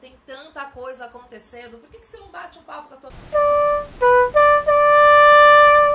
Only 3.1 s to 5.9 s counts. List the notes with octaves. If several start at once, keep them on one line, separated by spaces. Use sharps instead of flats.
D5
B4
D5
D5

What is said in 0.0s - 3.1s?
Tem tanta coisa acontecendo, por que, que você não bate um papo com a tua